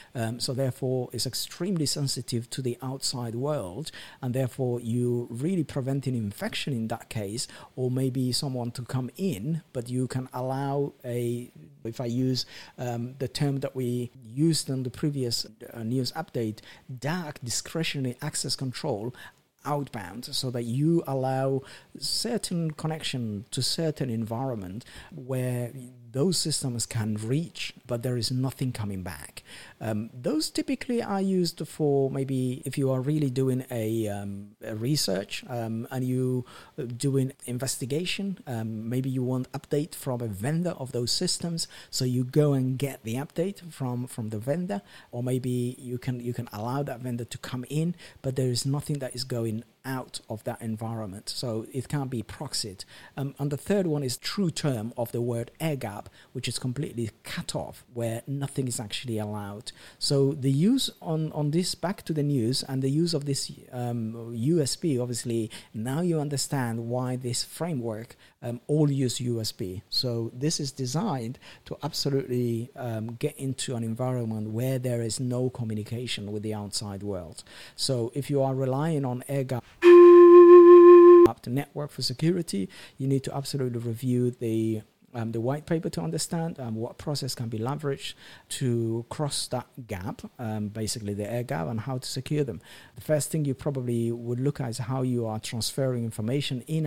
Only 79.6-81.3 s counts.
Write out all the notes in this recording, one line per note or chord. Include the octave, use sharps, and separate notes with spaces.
F4